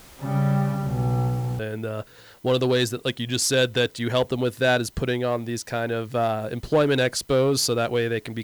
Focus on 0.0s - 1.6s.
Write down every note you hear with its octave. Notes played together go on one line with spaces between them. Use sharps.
C#3 G3
B1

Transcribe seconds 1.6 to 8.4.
And uh, one of the ways that, like you just said, that you help them with that is putting on these kind of uh, employment expos, so that way they can be